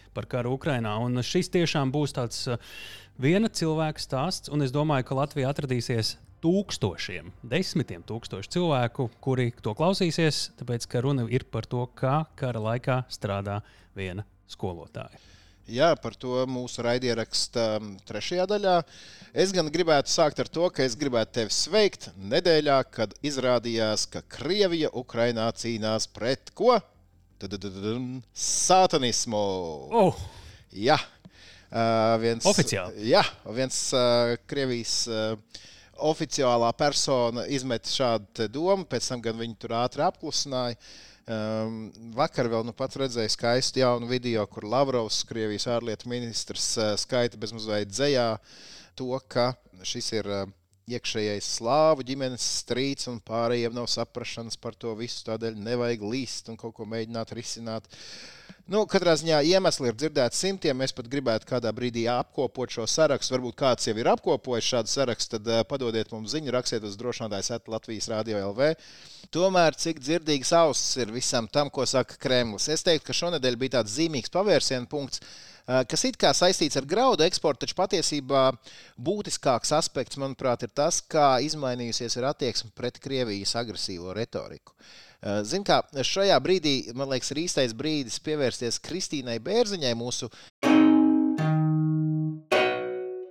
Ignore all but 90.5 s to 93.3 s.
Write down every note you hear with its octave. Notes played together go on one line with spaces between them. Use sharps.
C4 D#4 G#4 C#5
D#3
F#4 B4 C#5 D#5